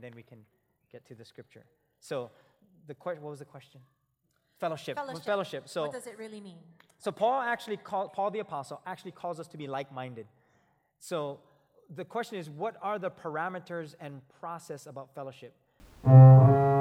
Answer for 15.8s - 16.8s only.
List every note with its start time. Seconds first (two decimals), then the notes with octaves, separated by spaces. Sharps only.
16.05 C3
16.41 C#3